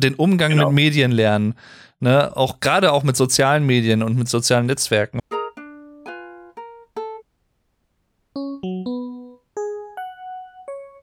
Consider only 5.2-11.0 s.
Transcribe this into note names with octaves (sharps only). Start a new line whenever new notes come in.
G#4 A#4 D#5 A#5
D4
F4 B4 G#5
A#4
A4
C#4
F#3
B3
G#4
F#5
C#5